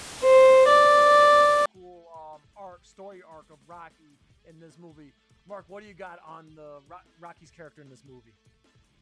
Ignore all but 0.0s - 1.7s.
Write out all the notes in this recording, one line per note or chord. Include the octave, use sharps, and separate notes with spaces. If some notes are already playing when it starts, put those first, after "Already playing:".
C5
D5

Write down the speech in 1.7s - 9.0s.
cool um, arc, story arc of Rocky in this movie. Mark, what do you got on the Ro- Rocky's character in this movie?